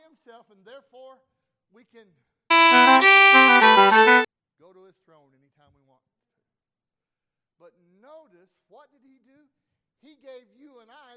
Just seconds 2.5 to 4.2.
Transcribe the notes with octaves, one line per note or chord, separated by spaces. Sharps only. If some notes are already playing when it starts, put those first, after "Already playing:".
Already playing: E4
B3
C4
G4
C4
B3
A3 B4
G3
A3 A4
B3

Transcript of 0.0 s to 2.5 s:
Himself, and therefore we can